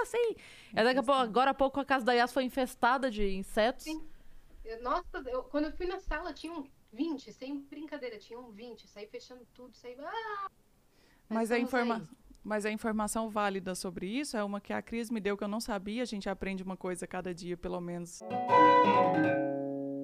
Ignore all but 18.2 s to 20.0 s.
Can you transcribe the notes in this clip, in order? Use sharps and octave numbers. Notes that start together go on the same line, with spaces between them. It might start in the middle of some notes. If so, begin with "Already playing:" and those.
Already playing: F#3 A3
B3
C#3 B4
D#3
C#3
G#3
F#3
E3
D#3
C#3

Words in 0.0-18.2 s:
assim. E daqui a pouco, agora há pouco a casa da Yas foi infestada de insetos. Sim. Nossa, eu- quando eu fui na sala, tinham 20, sem brincadeira, tinham 20. Saí fechando tudo, saí. Ah! Mas a, estamos informa... aí. Mas a informação válida sobre isso é uma que a Cris me deu que eu não sabia. A gente aprende uma coisa cada dia, pelo menos.